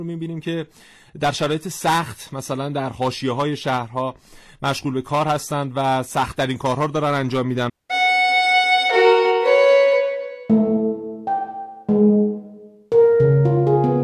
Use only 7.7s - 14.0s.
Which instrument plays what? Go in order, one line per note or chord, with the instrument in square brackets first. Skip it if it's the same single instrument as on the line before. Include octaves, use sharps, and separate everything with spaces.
[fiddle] F#5
F#4 A#4
B4 C#5
[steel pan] A3
G5
G#3
[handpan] A#4
C#3
F4
G#4
B3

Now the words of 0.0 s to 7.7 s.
می‌بینیم که در شرایط سخت مثلا در حاشیه های شهرها مشغول به کار هستند و سختترین کارها رو دارن انجام میدن.